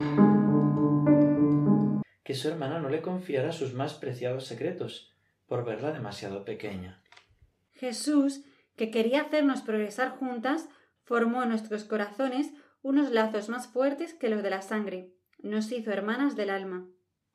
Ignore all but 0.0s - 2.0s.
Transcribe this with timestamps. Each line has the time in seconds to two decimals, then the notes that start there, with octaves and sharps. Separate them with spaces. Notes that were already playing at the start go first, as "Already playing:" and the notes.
Already playing: D3
0.18 G#3
0.48 D3
0.76 D3
1.06 D4
1.37 D3
1.66 G#3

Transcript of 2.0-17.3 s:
que su hermana no le confiara sus más preciados secretos, por verla demasiado pequeña. Jesús, que quería hacernos progresar juntas, formó en nuestros corazones unos lazos más fuertes que los de la sangre. Nos hizo hermanas del alma.